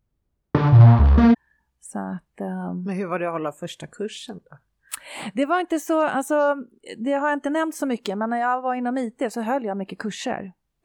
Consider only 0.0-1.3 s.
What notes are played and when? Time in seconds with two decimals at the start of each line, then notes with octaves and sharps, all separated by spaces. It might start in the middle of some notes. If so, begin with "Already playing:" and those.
0.55 D3
0.72 A#2
0.99 C#2
1.18 A#3